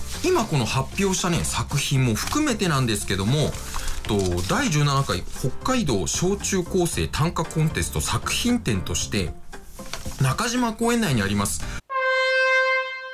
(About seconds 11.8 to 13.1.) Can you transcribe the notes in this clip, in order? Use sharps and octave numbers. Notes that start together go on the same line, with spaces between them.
C5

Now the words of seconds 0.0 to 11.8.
今この発表したね作品も含めてなんですけども と第17回北海道小中高生短歌コンテスト作品展として 中島公園内にあります